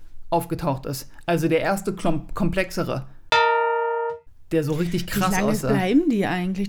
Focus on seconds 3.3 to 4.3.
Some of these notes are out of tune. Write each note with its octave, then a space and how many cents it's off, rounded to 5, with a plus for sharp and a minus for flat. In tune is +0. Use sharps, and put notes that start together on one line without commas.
A#4 +0 D#5 +10 A5 +35